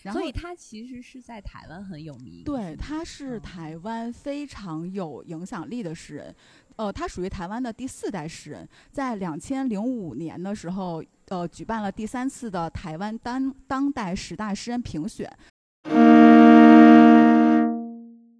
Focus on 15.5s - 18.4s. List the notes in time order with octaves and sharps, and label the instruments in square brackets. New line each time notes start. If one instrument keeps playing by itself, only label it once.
[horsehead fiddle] A#3 D#4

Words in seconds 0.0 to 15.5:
所以他其实是在台湾很有名。对，他是台湾非常有影响力的诗人。呃，他属于台湾的第四代诗人，在两千零五年的时候。呃，举办了第三次的台湾当当代十大诗人评选，